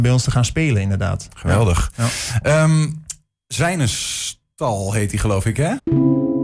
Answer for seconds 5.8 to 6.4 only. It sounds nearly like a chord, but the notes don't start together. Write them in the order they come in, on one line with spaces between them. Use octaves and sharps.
E4 C#3 C4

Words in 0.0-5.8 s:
bij ons te gaan spelen, inderdaad. Geweldig. Ja. Um, Zwijnenstal heet hij, geloof ik, hè?